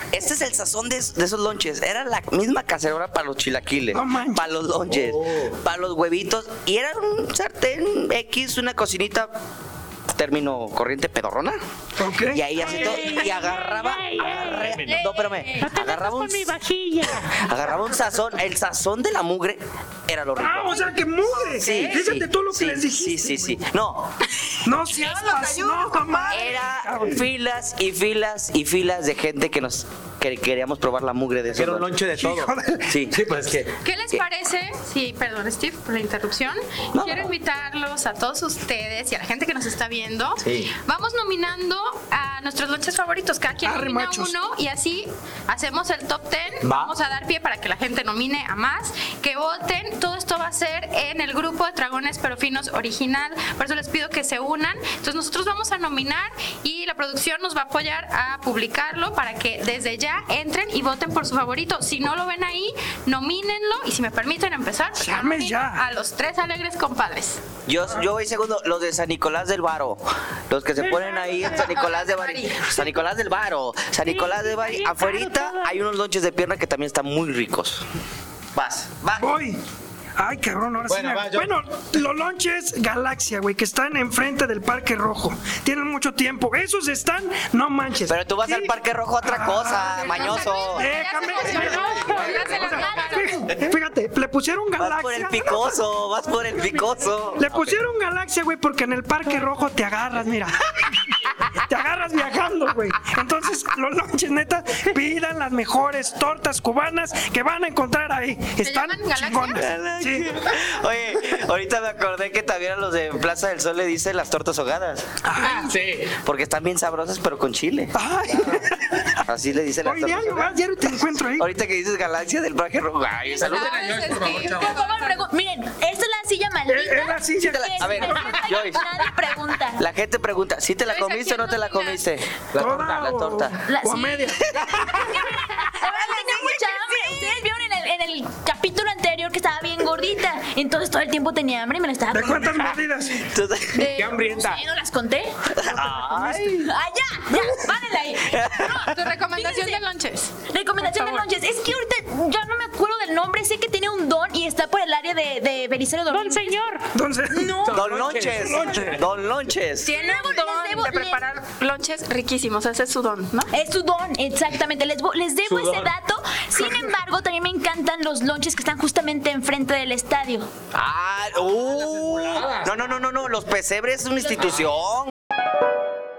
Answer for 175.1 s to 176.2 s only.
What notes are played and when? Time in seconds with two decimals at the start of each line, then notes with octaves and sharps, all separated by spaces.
175.31 G#5
175.38 F#5
175.46 D#5
175.54 D5
175.61 B4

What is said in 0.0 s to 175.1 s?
este es el sazón de, de esos lonches. Era la misma cacerola para los chilaquiles, para los lonches, Oh. para los huevitos. Y era un sartén X, una cocinita, término corriente pedorrona. Ok. Y ahí así todo. Y agarraba. Ey. no, espérame. Agarraba un, con mi vajilla. agarraba un sazón. El sazón de la mugre era lo rico. Ah, o sea que mugre. Sí, Fíjate sí, todo lo que sí, les dijiste. Sí, sí, sí. No, No seas no, mamá. Era filas y filas y filas de gente que nos que queríamos probar la mugre de esos Quiero un lonche de todo. Sí. Sí, pues es que. ¿Qué les parece? Sí, perdón, Steve, por la interrupción. No, Quiero no. invitarlos a todos ustedes y a la gente que nos está viendo. Sí. Vamos nominando a nuestros lonches favoritos. Cada quien Arre, nomina machos. uno y así hacemos el top 10. Va. Vamos a dar pie para que la gente nomine a más, que voten. Todo esto va a ser en el grupo de Dragones Pero Finos original. Por eso les pido que se unan. Entonces nosotros vamos a nominar y la producción nos va a apoyar a publicarlo para que desde ya entren y voten por su favorito. Si no lo ven ahí, nomínenlo y si me permiten empezar, Llame nominen ya. a los tres alegres compadres. Yo, yo voy segundo, los de San Nicolás del Varo. Los que se ponen ahí en San Nicolás de Bari. San Nicolás del Varo. San Nicolás de Bari. Afuerita hay unos lonches de pierna que también están muy ricos. Vas, vas. Voy. Ay, cabrón, ahora Bueno, sí. me- va, yo. Bueno, los lonches Galaxia, güey, que están enfrente del Parque Rojo. Tienen mucho tiempo. Esos están, no manches. Pero tú vas al Parque Rojo a otra cosa, Ah, mañoso. Déjame. Ganas. Fíjate, le pusieron Vas por el Galaxia. picoso, vas por el picoso. Le pusieron Galaxia, güey, porque en el Parque Rojo te agarras, mira. Te agarras viajando, güey. Entonces, los lonches, neta, pidan las mejores tortas cubanas que van a encontrar ahí. Están chingonas. Sí. Oye, ahorita me acordé que también a los de Plaza del Sol le dicen las tortas ahogadas. Ah, sí. Porque están bien sabrosas, pero con chile. Ay, Así le dicen las hoy tortas diario, ahogadas. vas, diario te encuentro ahí. Ahorita que dices Galaxia del Parque Rojo. Ay, saluden a Joyce, por favor, chavos. Miren, esta es la silla maldita. Es- la silla. A ver, Joyce. Nadie pregunta. La gente pregunta, ¿sí te la ¿a comiste o no te la comiste? La torta. la o- torta. La- o a media. La verdad tenía mucha hambre. Ustedes vieron en el, en el capítulo anterior que estaba bien gordita. Entonces todo el tiempo tenía hambre y me la estaba ¿De cuántas mordidas? De- Qué hambrienta. Sí, ¿No las conté? Ay. ¡Ah, ya! ¡Ya! ¡Párenla ahí! No, Tu recomendación fíjense. de lonches. Recomendación de lonches. Es que ahorita ya no me acuerdo del nombre. Sé que tiene un don y está por el área de, de Belisario Don Domínguez. señor. Entonces, No. Don Lonches. Don Lonches. Tiene Luego un les don debo- de preparar lonches riquísimos. Ese es su don, ¿no? Es su don, exactamente. Les, les debo Su ese don. dato. Sin embargo, también me encantan los lonches que están justamente enfrente del estadio. Ah, uh. No, no, no, no, no. Los pesebres es una institución,